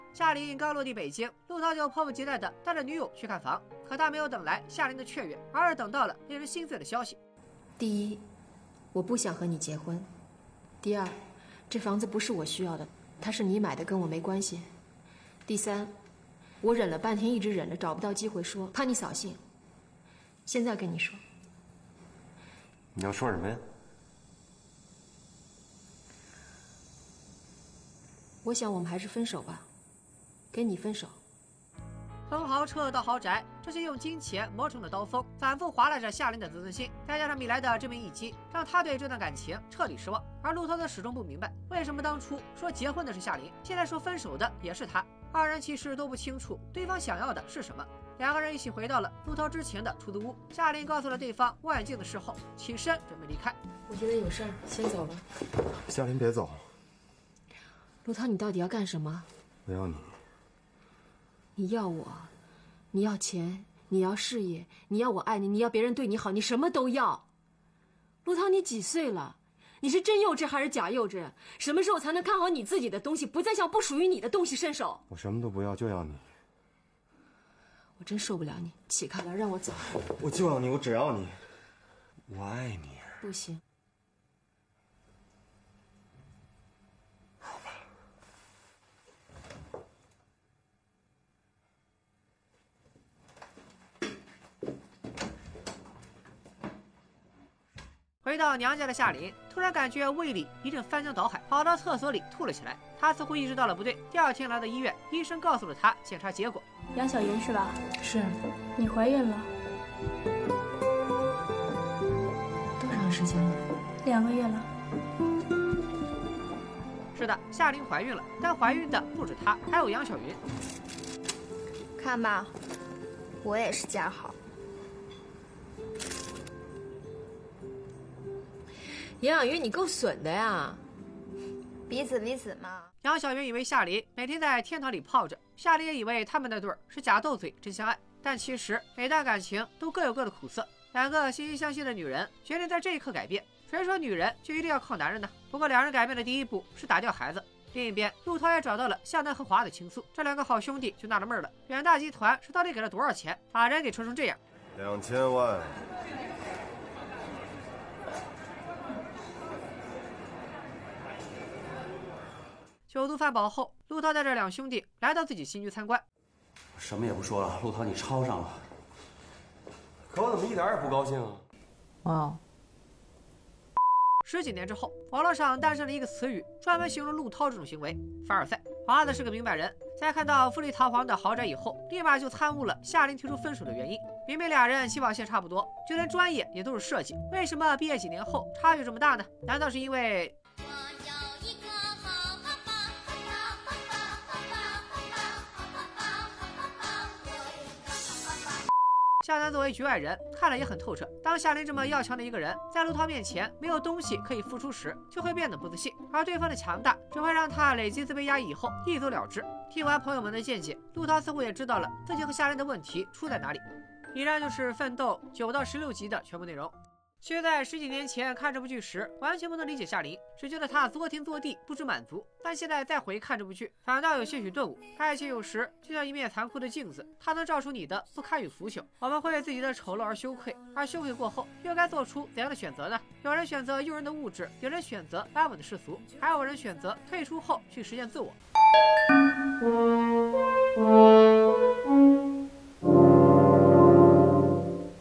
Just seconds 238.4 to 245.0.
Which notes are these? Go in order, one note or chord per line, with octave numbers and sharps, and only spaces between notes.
A5
D#5
A6
C#4
A#3
C5
A3
B4
C#4
G2 C#3 F3 D4 F4